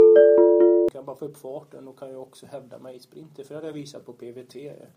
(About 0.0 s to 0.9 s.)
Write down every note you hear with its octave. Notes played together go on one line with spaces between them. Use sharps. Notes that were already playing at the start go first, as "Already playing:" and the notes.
Already playing: F4 A4
D5
F4
F4